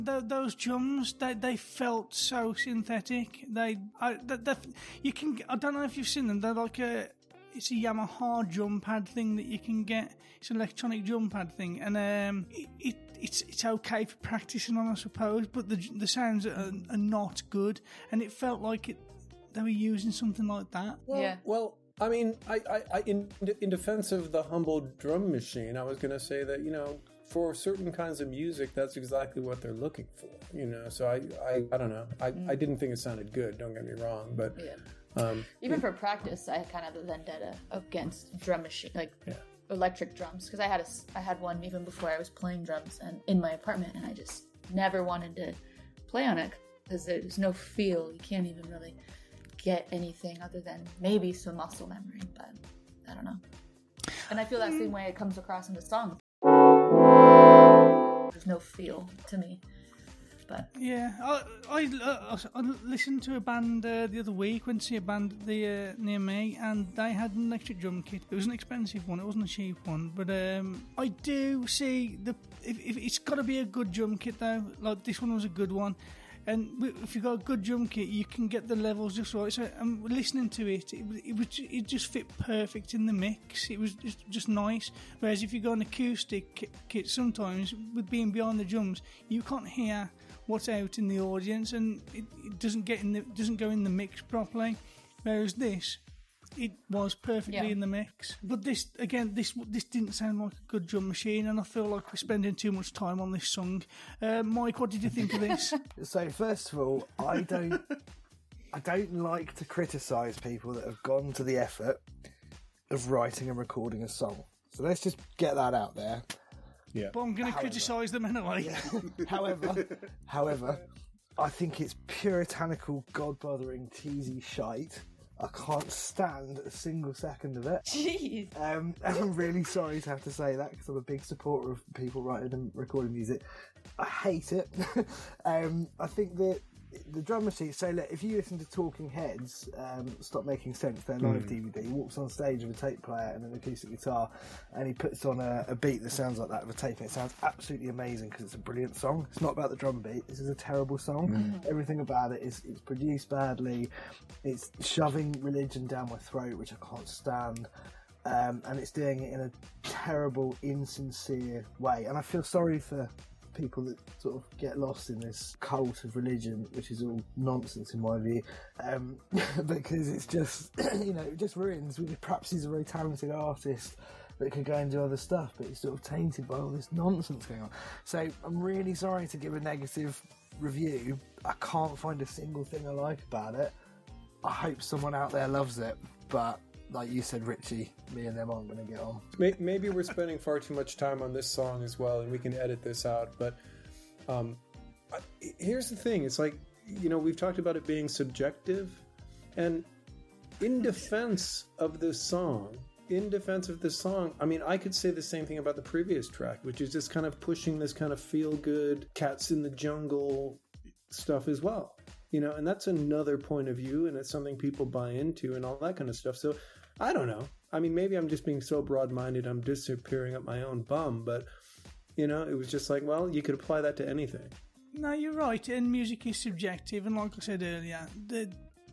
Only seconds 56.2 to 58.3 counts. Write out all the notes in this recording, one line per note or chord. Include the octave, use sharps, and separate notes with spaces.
D#3 C#4 F#4 A4 B4
E3 A3 C4 D4 E4 F#4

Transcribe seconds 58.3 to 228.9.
There's no feel to me. But Yeah, I I, uh, I listened to a band uh, the other week. Went to see a band the, uh, near me, and they had an electric drum kit. It was an expensive one. It wasn't a cheap one, but um, I do see the. If, if it's got to be a good drum kit though, like this one was a good one. And if you've got a good drum kit, you can get the levels just right. So I'm listening to it. It, it, was, it just fit perfect in the mix. It was just, just nice. Whereas if you go an acoustic kit, sometimes with being behind the drums, you can't hear what's out in the audience, and it, it doesn't get in the doesn't go in the mix properly. Whereas this, it was perfectly Yeah. in the mix. But this again, this this didn't sound like a good drum machine, and I feel like we're spending too much time on this song. Uh, Mike, what did you think of this? So first of all, I don't, I don't like to criticise people that have gone to the effort of writing and recording a song. So let's just get that out there. Yeah. But I'm going to criticise them anyway. However, however, I think it's puritanical, god bothering, cheesy shite. I can't stand a single second of it. Jeez. Um, I'm really sorry to have to say that because I'm a big supporter of people writing and recording music. I hate it. um, I think that the drum machine. So look, if you listen to Talking Heads, um, Stop Making Sense, their live Mm. DVD, he walks on stage with a tape player and an acoustic guitar, and he puts on a, a beat that sounds like that of a tape, and it sounds absolutely amazing because it's a brilliant song. It's not about the drum beat. This is a terrible song. Mm. Everything about it is it's produced badly. It's shoving religion down my throat, which I can't stand. Um, and it's doing it in a terrible, insincere way. And I feel sorry for people that sort of get lost in this cult of religion, which is all nonsense in my view, um, because it's just, you know, it just ruins. Perhaps he's a very talented artist that could go and do other stuff, but he's sort of tainted by all this nonsense going on. So I'm really sorry to give a negative review. I can't find a single thing I like about it. I hope someone out there loves it, but like you said, Richie, me and them aren't going to get on. Maybe we're spending far too much time on this song as well, and we can edit this out. But um, here's the thing: it's like you know we've talked about it being subjective, and in defense of this song, in defense of this song, I mean, I could say the same thing about the previous track, which is just kind of pushing this kind of feel-good cats in the jungle stuff as well. You know, and that's another point of view, and it's something people buy into, and all that kind of stuff. So, I don't know. I mean, maybe I'm just being so broad-minded, I'm disappearing up my own bum. But you know, it was just like, well, you could apply that to anything. No, you're right. And music is subjective, and like I said earlier, the